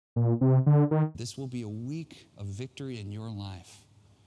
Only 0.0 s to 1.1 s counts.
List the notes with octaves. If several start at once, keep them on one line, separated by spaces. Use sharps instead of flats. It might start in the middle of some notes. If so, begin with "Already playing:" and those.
A#2
C3
D3
D#3